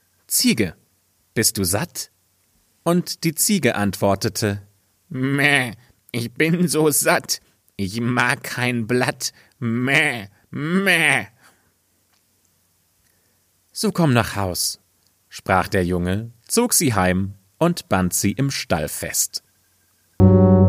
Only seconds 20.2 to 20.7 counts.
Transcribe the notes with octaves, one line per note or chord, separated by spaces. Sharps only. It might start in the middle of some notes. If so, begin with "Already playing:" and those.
Already playing: G2 F#3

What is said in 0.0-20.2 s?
Ziege, bist du satt? Und die Ziege antwortete Mäh, ich bin so satt, ich mag kein Blatt, mäh, mäh. So komm nach Haus, sprach der Junge, zog sie heim und band sie im Stall fest.